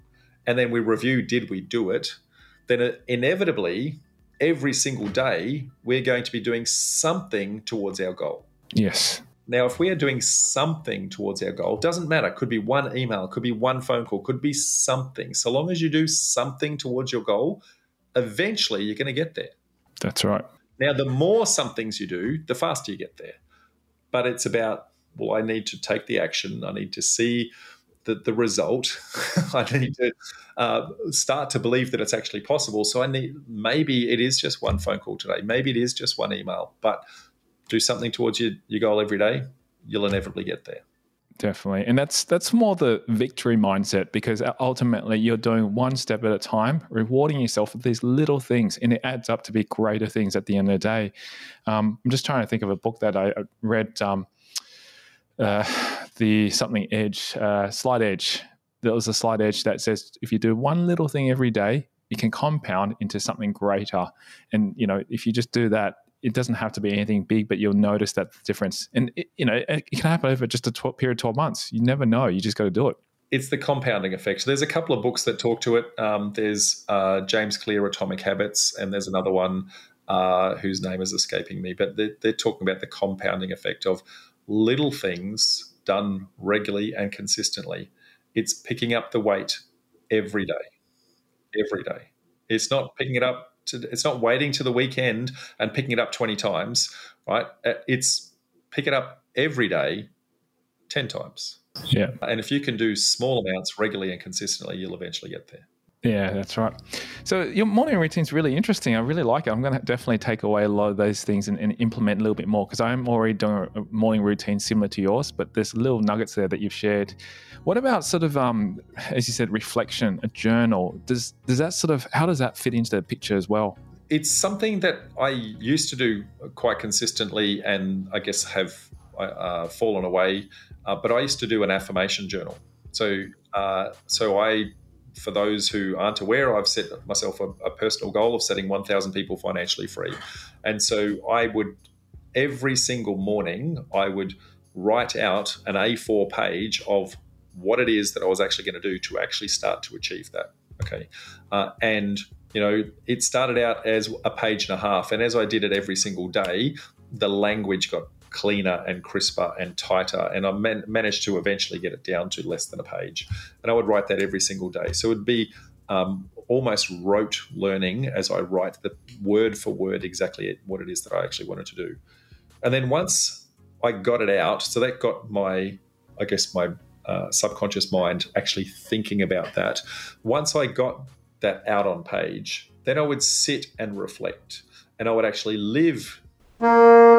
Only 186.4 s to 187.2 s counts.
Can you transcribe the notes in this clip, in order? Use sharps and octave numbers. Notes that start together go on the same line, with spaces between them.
A#3